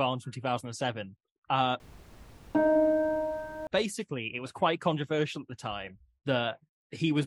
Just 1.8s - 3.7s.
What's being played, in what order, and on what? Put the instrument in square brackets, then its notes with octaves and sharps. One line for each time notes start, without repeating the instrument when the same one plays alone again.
[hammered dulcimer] D#4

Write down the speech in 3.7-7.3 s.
basically, it was quite controversial at the time that he was